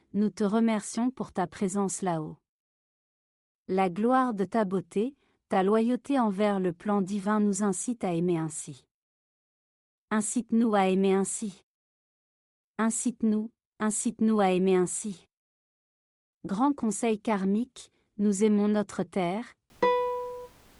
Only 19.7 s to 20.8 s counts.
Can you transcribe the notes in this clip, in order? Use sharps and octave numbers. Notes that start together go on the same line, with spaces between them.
B4